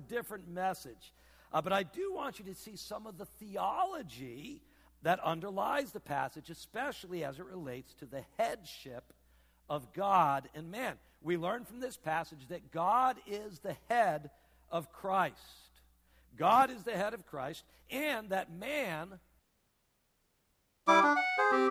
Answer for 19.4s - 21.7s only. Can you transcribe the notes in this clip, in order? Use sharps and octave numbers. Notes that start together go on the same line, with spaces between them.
G3 E4 D6
D4
F#5
G#4 C5
C4 G4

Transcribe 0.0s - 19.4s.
different message. Uh, but I do want you to see some of the theology that underlies the passage, especially as it relates to the headship of God and man. We learn from this passage that God is the head of Christ. God is the head of Christ, and that man